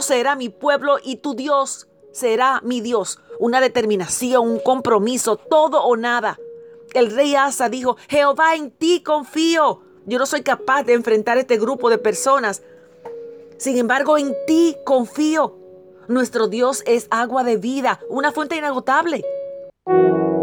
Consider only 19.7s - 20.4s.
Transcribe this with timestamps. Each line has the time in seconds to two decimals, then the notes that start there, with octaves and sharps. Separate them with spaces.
19.88 F#2 E3 F#4